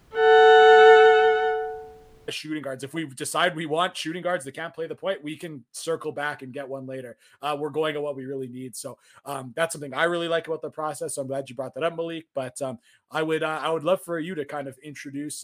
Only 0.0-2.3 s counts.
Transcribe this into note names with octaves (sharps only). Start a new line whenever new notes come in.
A4 F#5